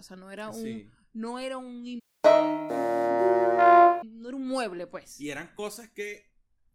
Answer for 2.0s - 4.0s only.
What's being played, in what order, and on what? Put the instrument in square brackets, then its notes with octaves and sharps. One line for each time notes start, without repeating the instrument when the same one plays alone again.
[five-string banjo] D#3 D#5 E5 [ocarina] D#4
[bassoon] A#2 [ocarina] C#4
[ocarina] F#4
[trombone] F4